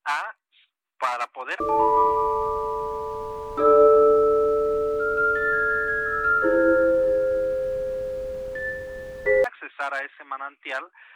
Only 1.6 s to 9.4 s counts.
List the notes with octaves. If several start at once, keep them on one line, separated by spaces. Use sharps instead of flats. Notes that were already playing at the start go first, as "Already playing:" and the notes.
Already playing: E4 A4 D5 D6
A5
B5
D6
D4 A4 D5 E6
F6
F6
A6
G#6
A6
G#6
E6
F6
E4 G#4 C5 G#6
A6
G#4 C5 B6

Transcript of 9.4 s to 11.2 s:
accesar a ese manantial